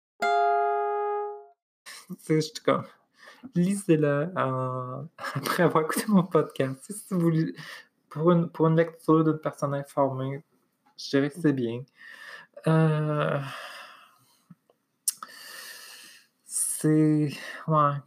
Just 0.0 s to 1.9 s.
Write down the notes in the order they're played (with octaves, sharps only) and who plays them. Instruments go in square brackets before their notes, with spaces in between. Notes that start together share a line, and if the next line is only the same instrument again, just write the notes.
[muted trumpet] G#4 [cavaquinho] F5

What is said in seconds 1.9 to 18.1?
tu sais, je suis comme lisez-la après avoir écouté mon podcast. Si vous... pour, une, pour une lecture d'une personne informée, je dirais que c'est bien. Euh... C'est. Ouais.